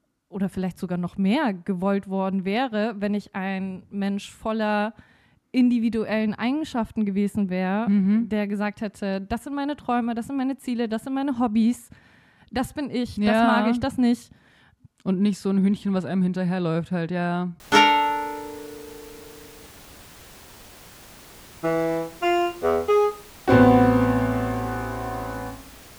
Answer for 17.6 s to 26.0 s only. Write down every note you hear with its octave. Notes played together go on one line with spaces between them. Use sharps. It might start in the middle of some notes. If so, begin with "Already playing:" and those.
D4 A4 A#4 A#5
E3
F4
E2
G#4
A1 B3 C4 F#4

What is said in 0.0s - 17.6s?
oder vielleicht sogar noch mehr gewollt worden wäre, wenn ich ein Mensch voller individuellen Eigenschaften gewesen wäre, Mhm. der gesagt hätte, das sind meine Träume, das sind meine Ziele, das sind meine Hobbys, das bin ich, das Ja. mag ich, das nicht. Und nicht so ein Hündchen, was einem hinterherläuft, halt, ja.